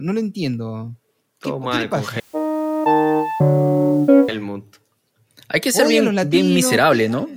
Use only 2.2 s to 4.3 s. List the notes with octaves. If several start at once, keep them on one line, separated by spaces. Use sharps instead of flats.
D#4
D#3 A5
D3 F#3
B3 C#4